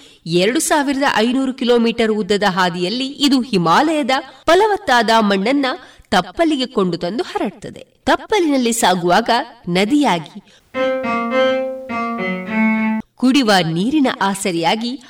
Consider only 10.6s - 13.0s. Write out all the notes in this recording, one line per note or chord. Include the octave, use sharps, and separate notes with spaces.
C4
A#3
C4
A#3
F#3
A3